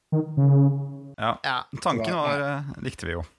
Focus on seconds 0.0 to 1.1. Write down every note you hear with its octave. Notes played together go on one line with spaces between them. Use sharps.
D#3
C#3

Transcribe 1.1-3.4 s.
Ja. Ja. Tanken var eh, likte vi jo,